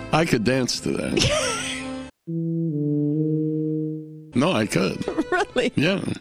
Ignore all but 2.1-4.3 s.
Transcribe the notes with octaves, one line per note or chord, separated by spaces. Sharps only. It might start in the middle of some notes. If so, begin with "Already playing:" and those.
E3
D3
D#3